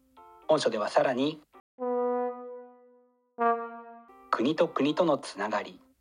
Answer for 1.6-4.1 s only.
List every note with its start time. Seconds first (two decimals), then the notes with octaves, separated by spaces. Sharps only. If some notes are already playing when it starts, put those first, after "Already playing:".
1.80 B3
3.39 A#3